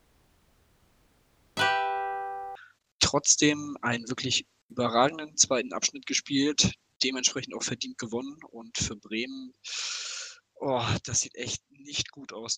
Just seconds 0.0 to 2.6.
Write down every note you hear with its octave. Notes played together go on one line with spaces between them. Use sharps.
G4 B4 E5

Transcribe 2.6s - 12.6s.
trotzdem einen wirklich überragenden zweiten Abschnitt gespielt, dementsprechend auch verdient gewonnen. Und für Bremen, oh, das sieht echt nicht gut aus.